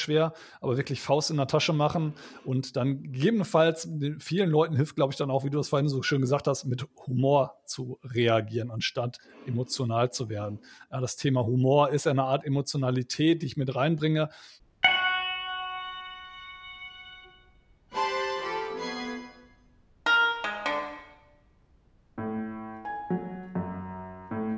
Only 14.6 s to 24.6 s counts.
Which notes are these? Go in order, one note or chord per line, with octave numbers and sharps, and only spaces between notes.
F#4 F#5
G4 C5 A5 B5 C6 F#6
F3 G4 A4
F2 B3 B4 B5 G#6 C7
A#4
G#3
D3
A2
G#5
F#3
F#2
A2